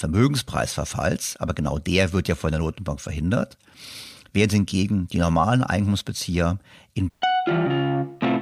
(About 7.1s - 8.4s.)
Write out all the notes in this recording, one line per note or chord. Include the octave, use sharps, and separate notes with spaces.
F#5
E3 F3 G3 F4
C#3 F4
A2 C3 A3 B3 C4 F4